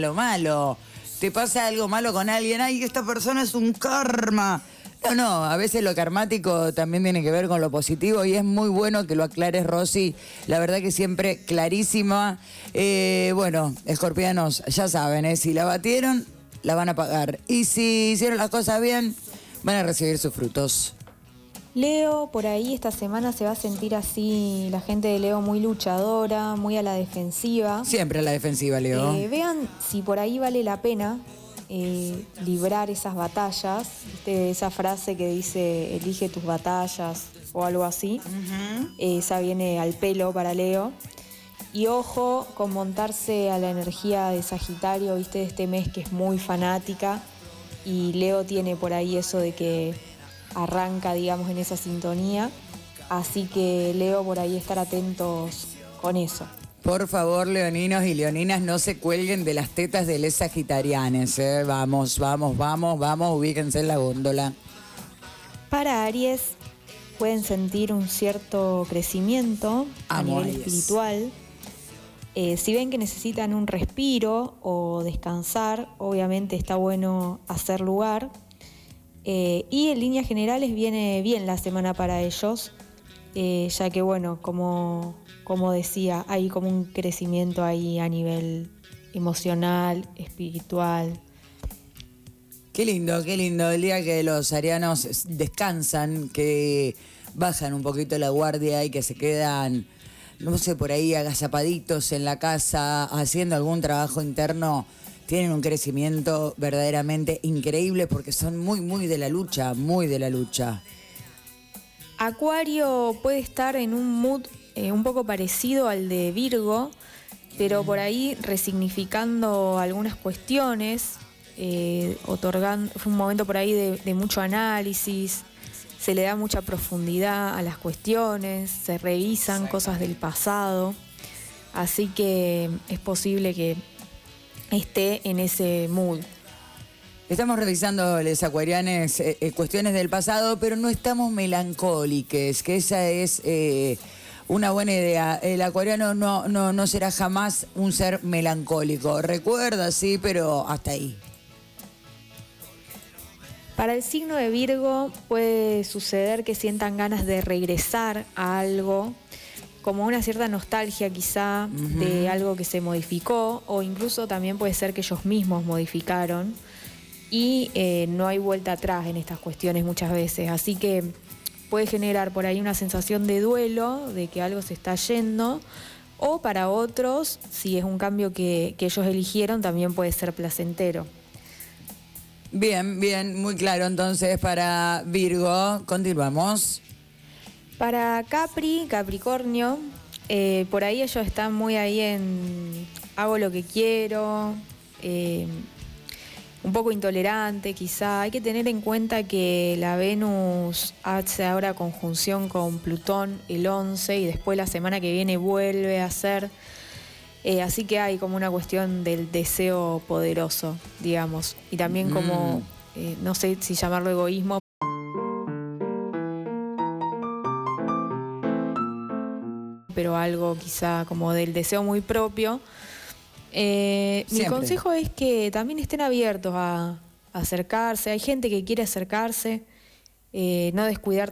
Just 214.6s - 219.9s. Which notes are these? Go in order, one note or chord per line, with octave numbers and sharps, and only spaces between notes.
D3 C6
G3 A#3
D3
G3 A#3
E3
A#3
E3 A#5
A#5
A#3
D6
C3 D6
C6
E3 A3 C4
D6
C3
E3 A3 C4
A#2 E6
A3 C4
A#2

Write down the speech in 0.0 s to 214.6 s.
lo malo. Te pasa algo malo con alguien, ay, esta persona es un karma. No, no, a veces lo karmático también tiene que ver con lo positivo y es muy bueno que lo aclares, Rosy. La verdad que siempre clarísima. Eh, bueno, escorpianos, ya saben, eh, si la batieron, la van a pagar. Y si hicieron las cosas bien, van a recibir sus frutos. Leo, por ahí esta semana se va a sentir así la gente de Leo muy luchadora, muy a la defensiva. Siempre a la defensiva, Leo. Eh, vean si por ahí vale la pena eh, librar esas batallas, esa frase que dice elige tus batallas o algo así, esa viene al pelo para Leo. Y ojo con montarse a la energía de Sagitario, viste, de este mes que es muy fanática. Y Leo tiene por ahí eso de que arranca, digamos, en esa sintonía. Así que Leo por ahí estar atentos con eso. Por favor, leoninos y leoninas, no se cuelguen de las tetas de les sagitarianes. ¿eh? Vamos, vamos, vamos, vamos, ubíquense en la góndola. Para Aries, pueden sentir un cierto crecimiento a nivel espiritual. Eh, si ven que necesitan un respiro o descansar, obviamente está bueno hacer lugar. Eh, y en líneas generales viene bien la semana para ellos, ya que bueno, como como decía, hay como un crecimiento ahí a nivel emocional, espiritual. Qué lindo, qué lindo. El día que los arianos descansan, que bajan un poquito la guardia y que se quedan, no sé, por ahí agazapaditos en la casa, haciendo algún trabajo interno, tienen un crecimiento verdaderamente increíble porque son muy, muy de la lucha, muy de la lucha. Acuario puede estar en un mood eh, un poco parecido al de Virgo, pero por ahí resignificando algunas cuestiones, eh, otorgando, fue un momento por ahí de, mucho análisis, se le da mucha profundidad a las cuestiones, se revisan cosas del pasado, así que es posible que esté en ese mood. Estamos revisando los acuarianes eh, cuestiones del pasado, pero no estamos melancólicos, que esa es Una buena idea. El acuariano no, no, no será jamás un ser melancólico. Recuerda, sí, pero hasta ahí. Para el signo de Virgo puede suceder que sientan ganas de regresar a algo, como una cierta nostalgia quizá de algo que se modificó, o incluso también puede ser que ellos mismos modificaron y eh, no hay vuelta atrás en estas cuestiones muchas veces. Así que puede generar por ahí una sensación de duelo, de que algo se está yendo, o para otros, si es un cambio que ellos eligieron, también puede ser placentero. Bien, bien, muy claro. Entonces, para Virgo, continuamos. Para Capri, Capricornio, eh, por ahí ellos están muy ahí en hago lo que quiero, eh, un poco intolerante quizá. Hay que tener en cuenta que la Venus hace ahora conjunción con Plutón el 11 y después la semana que viene vuelve a ser eh, así que hay como una cuestión del deseo poderoso, digamos, y también mm. como, eh, no sé si llamarlo egoísmo,